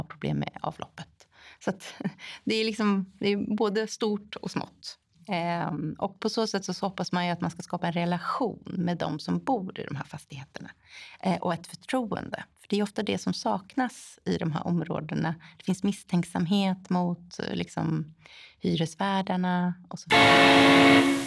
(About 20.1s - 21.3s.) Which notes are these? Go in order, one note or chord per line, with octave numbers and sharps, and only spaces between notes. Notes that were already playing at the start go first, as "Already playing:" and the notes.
C#4 E4 F4 A4